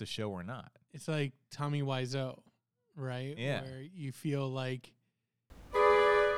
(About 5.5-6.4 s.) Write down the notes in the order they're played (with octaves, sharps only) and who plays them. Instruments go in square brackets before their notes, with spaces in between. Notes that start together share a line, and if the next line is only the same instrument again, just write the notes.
[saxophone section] G#4 B4 [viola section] D5